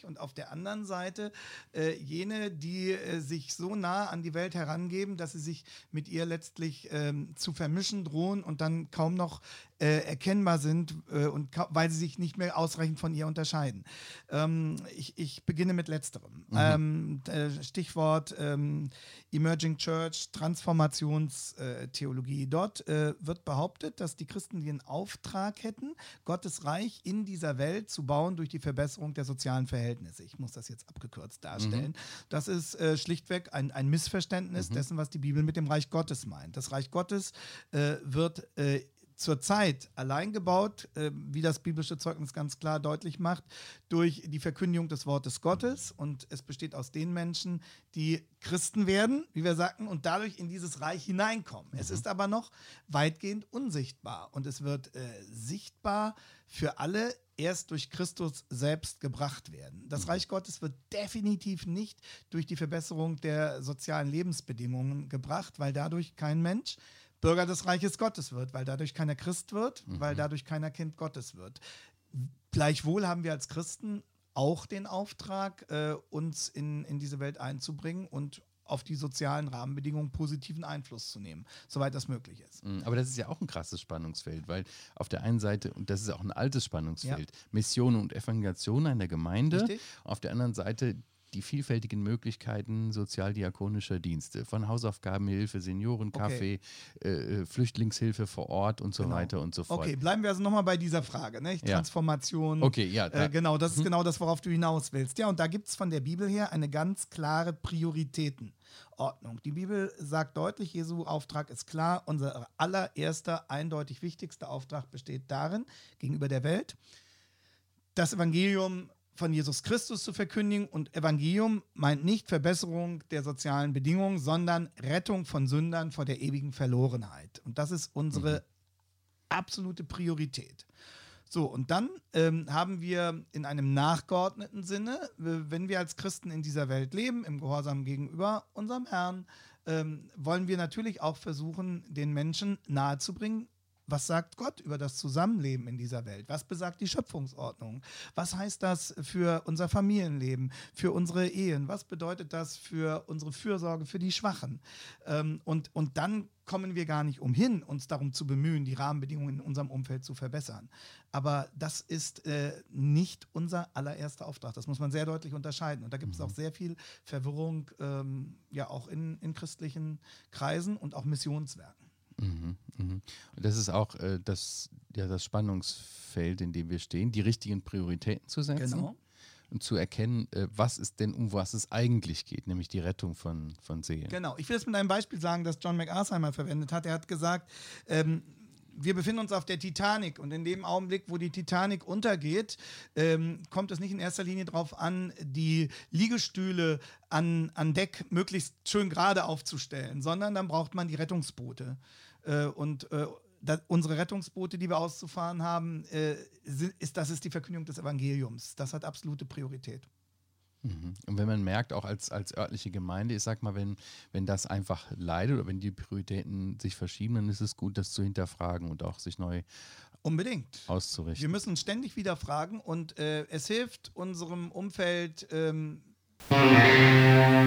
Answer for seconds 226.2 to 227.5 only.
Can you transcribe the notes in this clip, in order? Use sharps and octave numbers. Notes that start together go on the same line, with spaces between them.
C#3
C3
A#2
C3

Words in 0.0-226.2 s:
Und auf der anderen Seite äh, jene, die äh, sich so nah an die Welt herangeben, dass sie sich mit ihr letztlich ähm, zu vermischen drohen und dann kaum noch äh, erkennbar sind äh, und weil sie sich nicht mehr ausreichend von ihr unterscheiden. Ähm, ich, ich beginne mit letzterem. Mhm. Ähm, äh, Stichwort ähm, Emerging Church, Transformationstheologie. Dort äh, wird behauptet, dass die Christen den Auftrag hätten, Gottes Reich in dieser Welt zu bauen durch die Verbesserung der sozialen Verhältnisse. Ich muss das jetzt abgekürzt darstellen. Mhm. Das ist äh, schlichtweg ein, ein Missverständnis mhm. dessen, was die Bibel mit dem Reich Gottes meint. Das Reich Gottes wird äh, zurzeit allein gebaut, äh, wie das biblische Zeugnis ganz klar deutlich macht, durch die Verkündigung des Wortes Gottes. Und es besteht aus den Menschen, die Christen werden, wie wir sagten, und dadurch in dieses Reich hineinkommen. Mhm. Es ist aber noch weitgehend unsichtbar und es wird äh, sichtbar für alle erst durch Christus selbst gebracht werden. Das mhm. Reich Gottes wird definitiv nicht durch die Verbesserung der sozialen Lebensbedingungen gebracht, weil dadurch kein Mensch Bürger des Reiches Gottes wird, weil dadurch keiner Christ wird, mhm. weil dadurch keiner Kind Gottes wird. Gleichwohl haben wir als Christen auch den Auftrag, äh, uns in, in diese Welt einzubringen und auf die sozialen Rahmenbedingungen positiven Einfluss zu nehmen, soweit das möglich ist. Mhm, aber das ist ja auch ein krasses Spannungsfeld, weil auf der einen Seite, und das ist auch ein altes Spannungsfeld, ja. Mission und Evangelisation einer Gemeinde, Richtig. auf der anderen Seite die vielfältigen Möglichkeiten sozialdiakonischer Dienste, von Hausaufgabenhilfe, Seniorencafé, okay. Äh, äh, Flüchtlingshilfe vor Ort und so genau. weiter und so fort. Okay, bleiben wir also nochmal bei dieser Frage, ne? Transformation. Ja. Okay, ja. Da. Äh, genau, das ist hm. genau das, worauf du hinaus willst. Ja, und da gibt es von der Bibel her eine ganz klare Prioritätenordnung. Die Bibel sagt deutlich, Jesu Auftrag ist klar. Unser allererster, eindeutig wichtigster Auftrag besteht darin, gegenüber der Welt, das Evangelium von Jesus Christus zu verkündigen. Und Evangelium meint nicht Verbesserung der sozialen Bedingungen, sondern Rettung von Sündern vor der ewigen Verlorenheit. Und das ist unsere mhm. absolute Priorität. So, und dann ähm, haben wir in einem nachgeordneten Sinne, wenn wir als Christen in dieser Welt leben, im Gehorsam gegenüber unserem Herrn, ähm, wollen wir natürlich auch versuchen, den Menschen nahezubringen, was sagt Gott über das Zusammenleben in dieser Welt? Was besagt die Schöpfungsordnung? Was heißt das für unser Familienleben, für unsere Ehen? Was bedeutet das für unsere Fürsorge für die Schwachen? Ähm, und, und dann kommen wir gar nicht umhin, uns darum zu bemühen, die Rahmenbedingungen in unserem Umfeld zu verbessern. Aber das ist äh, nicht unser allererster Auftrag. Das muss man sehr deutlich unterscheiden. Und da gibt es mhm. auch sehr viel Verwirrung, ähm, ja auch in, in christlichen Kreisen und auch Missionswerken. Mhm. Und das ist auch äh, das, ja, das Spannungsfeld, in dem wir stehen, die richtigen Prioritäten zu setzen. Genau. Und zu erkennen, äh, was ist denn, um was es eigentlich geht, nämlich die Rettung von, von Seelen. Genau. Ich will es mit einem Beispiel sagen, das John McArthur verwendet hat. Er hat gesagt, ähm, wir befinden uns auf der Titanic und in dem Augenblick, wo die Titanic untergeht, ähm, kommt es nicht in erster Linie darauf an, die Liegestühle an, an Deck möglichst schön gerade aufzustellen, sondern dann braucht man die Rettungsboote. Äh, und äh, da, unsere Rettungsboote, die wir auszufahren haben, äh, ist, das ist die Verkündigung des Evangeliums. Das hat absolute Priorität. Mhm. Und wenn man merkt, auch als, als örtliche Gemeinde, ich sag mal, wenn, wenn das einfach leidet oder wenn die Prioritäten sich verschieben, dann ist es gut, das zu hinterfragen und auch sich neu Unbedingt. auszurichten. Wir müssen ständig wieder fragen und äh, es hilft unserem Umfeld ähm,